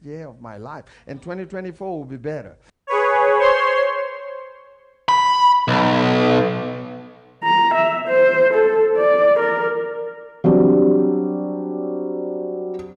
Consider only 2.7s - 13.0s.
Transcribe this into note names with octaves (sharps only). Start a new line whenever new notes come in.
G#4 B4 C#5
C5 C#5 C6
B5
B1
A#5
E5
C5
A4
D5
A#4
F#3 G3 C4 D4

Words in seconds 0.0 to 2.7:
year of my life. And 2024 will be better.